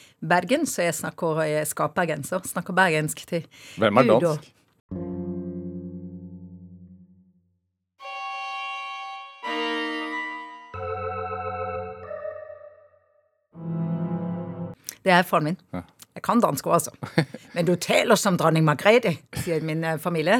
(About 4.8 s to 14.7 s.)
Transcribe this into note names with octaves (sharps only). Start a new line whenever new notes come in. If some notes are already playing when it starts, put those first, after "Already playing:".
F#2 F3
C#5 G5
A#3 D#4 B5
F#2 A4 C5 F#5 E6
D5 D#5
G#2 C3 E3 F3